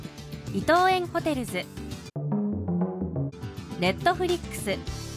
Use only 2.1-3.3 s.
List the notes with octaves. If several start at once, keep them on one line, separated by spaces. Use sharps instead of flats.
D3
G#3
F#2
F3
F#3
E2
C#3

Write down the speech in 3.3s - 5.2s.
ネットフリックス